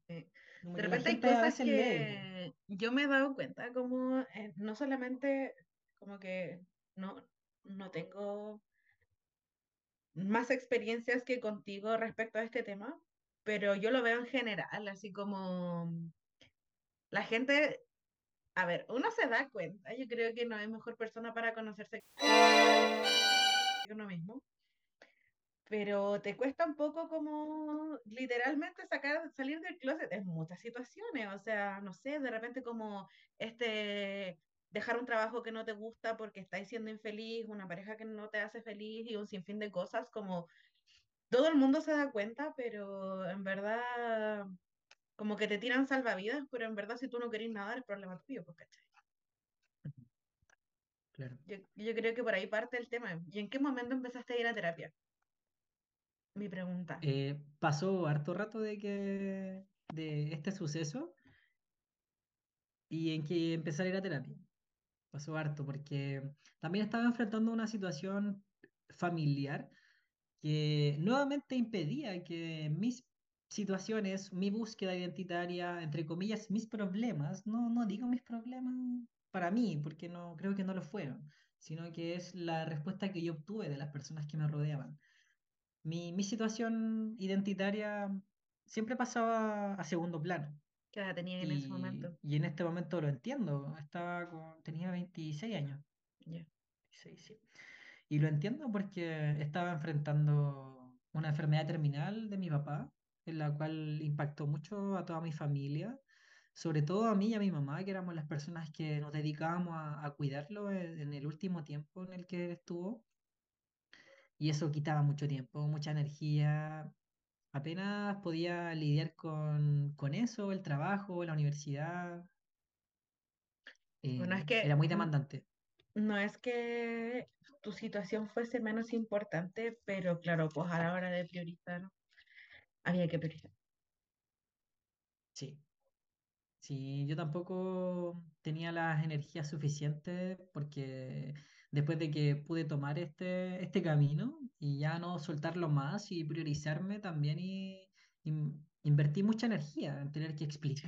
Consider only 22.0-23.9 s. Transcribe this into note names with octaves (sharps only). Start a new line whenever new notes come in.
A3 D4 B4 D5 F5 B6
G5 F#6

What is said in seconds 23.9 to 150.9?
que uno mismo. Pero te cuesta un poco como literalmente sacar, salir del closet en muchas situaciones, o sea, no sé, de repente como este, dejar un trabajo que no te gusta porque estáis siendo infeliz, una pareja que no te hace feliz y un sinfín de cosas, como todo el mundo se da cuenta, pero en verdad como que te tiran salvavidas, pero en verdad si tú no querés nada, el problema tuyo, pues, ¿cachai? Claro. Yo, yo creo que por ahí parte el tema. ¿Y en qué momento empezaste a ir a terapia? Mi pregunta. Eh, pasó harto rato de que de este suceso y en que empezar a ir a terapia. Pasó harto porque también estaba enfrentando una situación familiar que nuevamente impedía que mis situaciones, mi búsqueda identitaria, entre comillas, mis problemas, no, no digo mis problemas para mí, porque no creo que no lo fueron, sino que es la respuesta que yo obtuve de las personas que me rodeaban. Mi, mi situación identitaria siempre pasaba a segundo plano. ¿Qué edad tenías en ese Y, momento? y en este momento lo entiendo. Estaba con, tenía 26 años. Ya. 26, sí. Y lo entiendo porque estaba enfrentando una enfermedad terminal de mi papá, en la cual impactó mucho a toda mi familia, sobre todo a mí y a mi mamá, que éramos las personas que nos dedicábamos a, a cuidarlo en, en el último tiempo en el que él estuvo. Y eso quitaba mucho tiempo, mucha energía. Apenas podía lidiar con, con eso, el trabajo, la universidad. Bueno, es eh, que era muy demandante. no es que tu situación fuese menos importante, pero claro, pues a la hora de priorizar, había que priorizar. Sí. Sí, yo tampoco tenía las energías suficientes porque después de que pude tomar este, este camino y ya no soltarlo más y priorizarme también y, in- invertí mucha energía en tener que Sí.